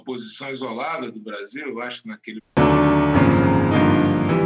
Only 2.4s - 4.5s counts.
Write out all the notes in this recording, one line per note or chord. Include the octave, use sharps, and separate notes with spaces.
D#2 D3 F#3 A3 D4
G#1 F#2 C#3 F3 A#3
G2 D3 F3 A#3 D#4
E3 G3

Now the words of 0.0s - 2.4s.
posição isolada do Brasil, acho que naquele